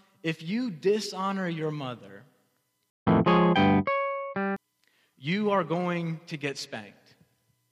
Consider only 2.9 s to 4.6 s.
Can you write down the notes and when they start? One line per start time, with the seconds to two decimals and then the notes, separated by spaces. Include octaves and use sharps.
3.07 F2 A2 D#3 E3
3.26 F3 G#3 G#4 C#5
3.56 D2 G2 B3 G5
3.87 C#5
4.36 G3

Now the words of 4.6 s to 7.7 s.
you are going to get spanked.